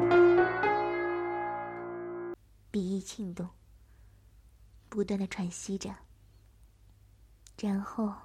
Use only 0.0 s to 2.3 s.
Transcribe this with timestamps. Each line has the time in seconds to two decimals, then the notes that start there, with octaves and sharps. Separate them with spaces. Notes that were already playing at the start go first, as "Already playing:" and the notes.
Already playing: A#1 A#2 F3
0.11 F4
0.38 F#4
0.63 G#4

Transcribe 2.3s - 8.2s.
鼻翼轻动，不断的喘息着。然后，